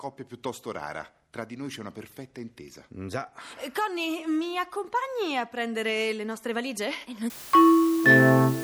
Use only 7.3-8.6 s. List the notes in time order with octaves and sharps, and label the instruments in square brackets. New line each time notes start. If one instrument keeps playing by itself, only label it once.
[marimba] E4 C#6
[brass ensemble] C3 A3 [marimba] A6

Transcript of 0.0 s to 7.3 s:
coppia piuttosto rara. Tra di noi c'è una perfetta intesa. Già. Eh, Connie, mi accompagni a prendere le nostre valigie? E non